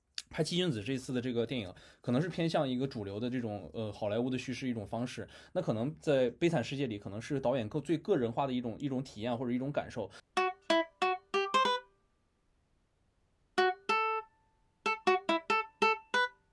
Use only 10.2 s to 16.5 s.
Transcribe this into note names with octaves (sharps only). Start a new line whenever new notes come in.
F#4
E4
F#4
G4
C5
B4
F#4
A4
A4
F#4
E4
A4
A4
B4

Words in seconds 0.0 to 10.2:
拍七君子这次的这个电影，可能是偏向一个主流的这种呃好莱坞的叙事一种方式。那可能在悲惨世界里，可能是导演更最个人化的一种一种体验或者一种感受。